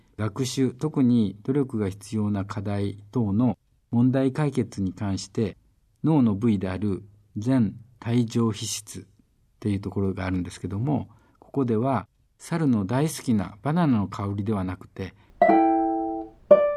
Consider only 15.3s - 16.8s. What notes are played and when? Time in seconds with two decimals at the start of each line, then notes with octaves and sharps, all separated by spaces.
15.42 E5
15.48 E4 A4 G5
16.51 D5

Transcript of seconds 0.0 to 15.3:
学習、特に努力が必要な課題等の問題解決に関して、脳の部位である全体上皮質っていうところがあるんですけども、ここでは猿の大好きなバナナの香りではなくて、